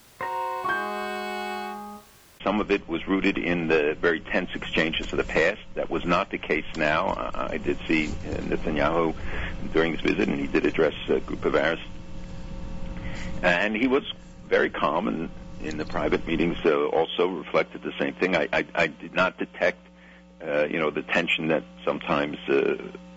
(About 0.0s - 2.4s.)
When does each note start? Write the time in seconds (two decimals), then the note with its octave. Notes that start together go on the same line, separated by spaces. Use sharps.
0.21 F#4 C5 A#5
0.64 G#3 C#6 G6